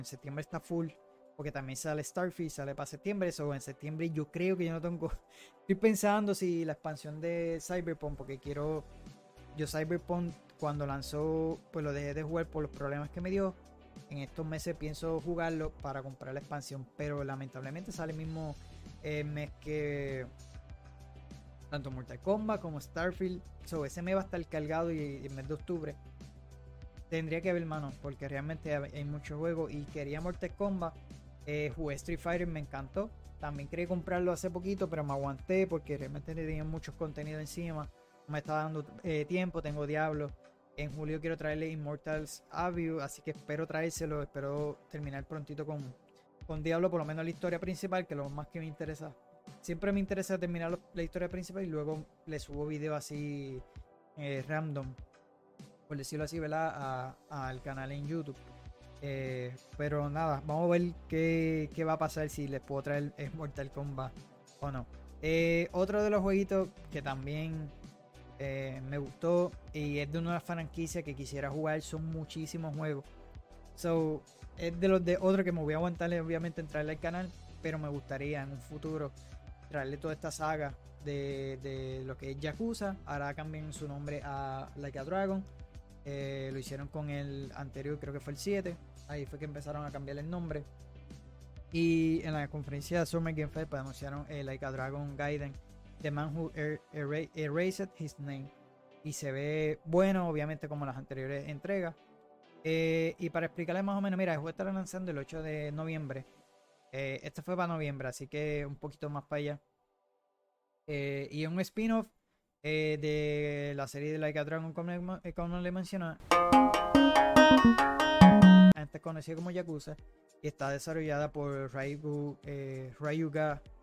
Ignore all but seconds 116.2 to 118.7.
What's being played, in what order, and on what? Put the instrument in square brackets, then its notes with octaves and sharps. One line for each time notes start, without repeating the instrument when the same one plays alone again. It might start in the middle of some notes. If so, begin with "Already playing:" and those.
[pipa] F3
[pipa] G#3 [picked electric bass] C4
[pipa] F3
[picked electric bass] C#4 [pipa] D#4
[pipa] C#3
[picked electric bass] C4 [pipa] D#4
[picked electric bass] C4
[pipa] F#4
[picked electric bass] A#3
[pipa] C#3
D#4
[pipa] C#3 [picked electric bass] F#3
[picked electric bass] G#3
[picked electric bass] F#3 [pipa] D#4